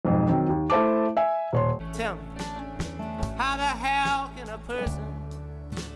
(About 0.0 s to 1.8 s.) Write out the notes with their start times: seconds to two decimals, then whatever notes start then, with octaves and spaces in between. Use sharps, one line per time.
0.05 B1 F2 G#2
0.28 D#3 F#3 C4
0.49 D#2
0.70 A3 E4 C5 A5 D6
1.17 E5 G#5
1.53 D#1 C#5 C6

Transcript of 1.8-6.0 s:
Tell me, how the hell can a person